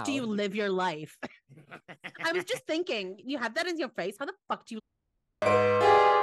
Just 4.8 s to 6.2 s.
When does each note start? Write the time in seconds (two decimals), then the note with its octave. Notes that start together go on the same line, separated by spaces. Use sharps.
5.42 G#2 B4 D#5 D7
5.81 F4 G4 G#4 D5 G5